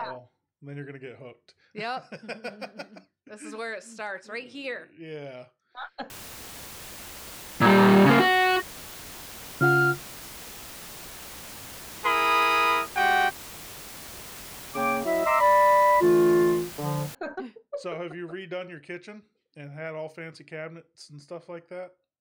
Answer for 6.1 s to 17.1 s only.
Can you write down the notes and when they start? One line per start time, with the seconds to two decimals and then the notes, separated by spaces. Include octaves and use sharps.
7.61 A#2 G3
8.06 C#3 A#3
8.20 F#4
9.61 C#3 F4 F#5 F6
12.04 E4 G#4 A#4 B5 D#6
12.96 G#3 F#4 G4 F#5 G5
14.75 C#3 A#3 C#5 G5 D6
15.05 F#3 E4 D#5 E5
15.26 D#5 E5 A#5 C6 D6 E6
15.41 D5 B5
16.01 D3 E3 A3 F4
16.78 D3 F3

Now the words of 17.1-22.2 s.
so have you redone your kitchen and had all fancy cabinets and stuff like that?